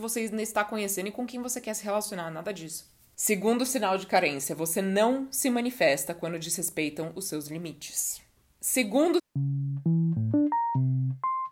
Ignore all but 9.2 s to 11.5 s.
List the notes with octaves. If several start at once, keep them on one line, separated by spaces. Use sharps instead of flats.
C#3
E3
A2
D4
A#5
C3
C6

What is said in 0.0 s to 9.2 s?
você ainda está conhecendo e com quem você quer se relacionar, nada disso. Segundo sinal de carência, você não se manifesta quando desrespeitam os seus limites. Segundo